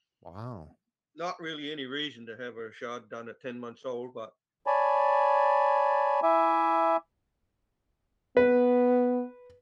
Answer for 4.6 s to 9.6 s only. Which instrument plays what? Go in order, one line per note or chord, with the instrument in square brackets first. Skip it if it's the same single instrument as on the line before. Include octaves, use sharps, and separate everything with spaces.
[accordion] C#5 D5 G#5 A5 B5
E4 E5 G#5 D6
[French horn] B3 [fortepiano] B4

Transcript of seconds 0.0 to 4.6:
Wow. Not really any reason to have a shod done at 10 months old, but